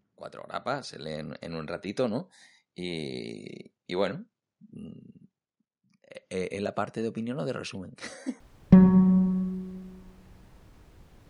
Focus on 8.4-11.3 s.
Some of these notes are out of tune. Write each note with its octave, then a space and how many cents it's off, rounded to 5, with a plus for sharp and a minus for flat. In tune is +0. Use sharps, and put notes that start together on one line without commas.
F#3 +10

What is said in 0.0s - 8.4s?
Cuatro grapas, se lee en, un ratito, ¿no? Y, y bueno, eh, eh, ¿Es la parte de opinión o de resumen?